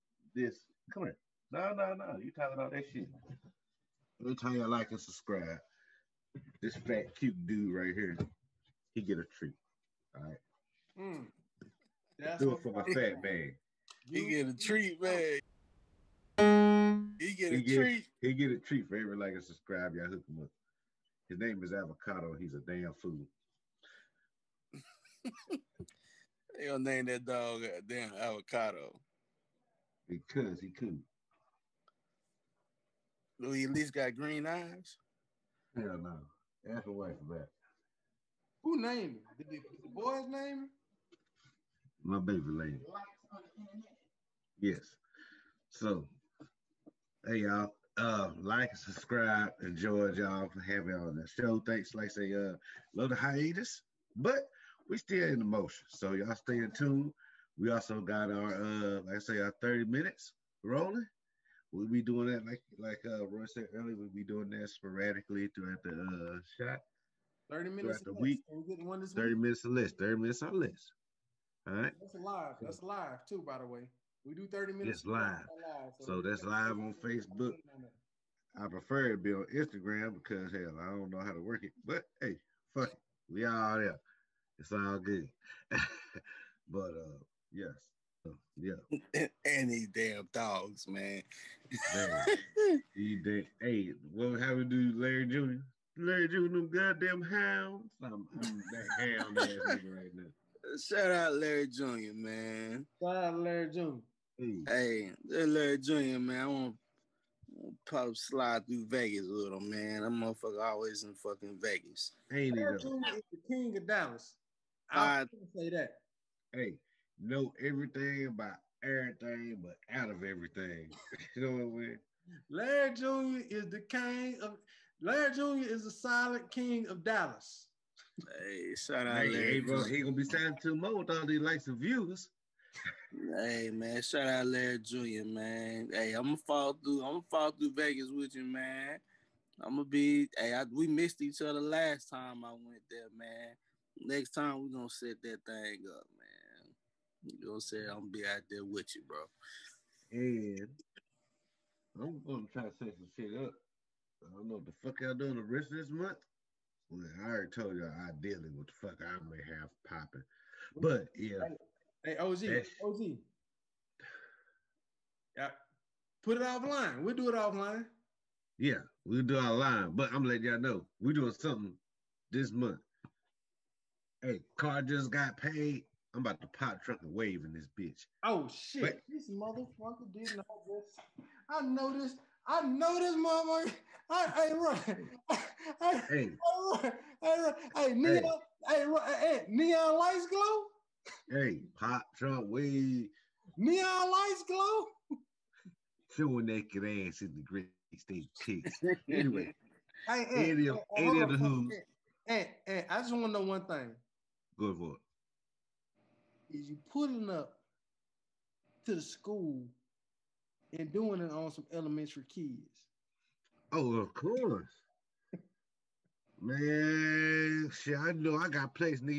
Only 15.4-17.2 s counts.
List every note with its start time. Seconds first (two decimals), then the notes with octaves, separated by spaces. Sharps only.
16.38 G#3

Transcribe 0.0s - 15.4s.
this. Come here. No, no, no. You talking about that shit. Every time y'all like and subscribe, this fat cute dude right here, he get a treat. All right. Mm. That's Do it for my fat man. He get a treat, man.